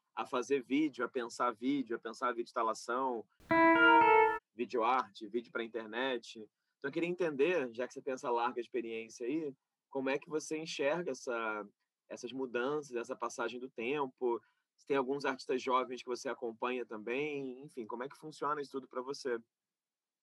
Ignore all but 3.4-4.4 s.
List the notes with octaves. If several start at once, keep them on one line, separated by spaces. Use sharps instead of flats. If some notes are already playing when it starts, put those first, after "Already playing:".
E4
A#4
A4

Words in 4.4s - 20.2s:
vídeo arte, vídeo para internet. Então, eu queria entender, já que você tem essa larga experiência aí, como é que você enxerga essa, essas mudanças, essa passagem do tempo? Se tem alguns artistas jovens que você acompanha também? Enfim, como é que funciona isso tudo para você?